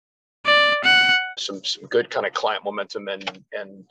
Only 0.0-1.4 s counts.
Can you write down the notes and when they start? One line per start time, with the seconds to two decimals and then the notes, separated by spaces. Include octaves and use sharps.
0.46 D5
0.84 F#5